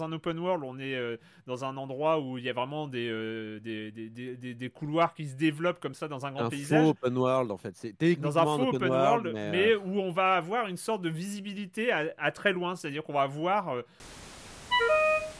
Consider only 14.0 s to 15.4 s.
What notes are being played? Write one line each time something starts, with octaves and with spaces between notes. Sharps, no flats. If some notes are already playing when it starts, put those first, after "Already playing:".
B5
A#4
D#5